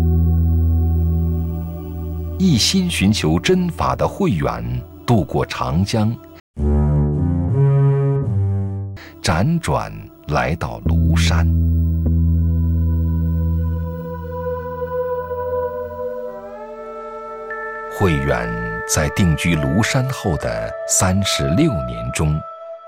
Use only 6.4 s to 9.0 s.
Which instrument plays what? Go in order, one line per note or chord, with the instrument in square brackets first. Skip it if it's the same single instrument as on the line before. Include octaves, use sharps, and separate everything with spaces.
[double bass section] D2
F2
C#3
G2